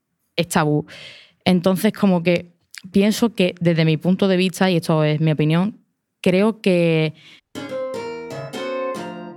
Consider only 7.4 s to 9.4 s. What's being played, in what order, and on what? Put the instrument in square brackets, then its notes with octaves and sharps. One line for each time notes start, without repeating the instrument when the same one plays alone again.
[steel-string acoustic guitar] D3 C#4
C4
E2 A#4
D#2 C#3 E5
B3 C#4 F#4 A4 C5 F#5
D2 F3 C#5 A#5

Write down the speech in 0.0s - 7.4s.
es tabú. Entonces, como que pienso que desde mi punto de vista, y esto es mi opinión, creo que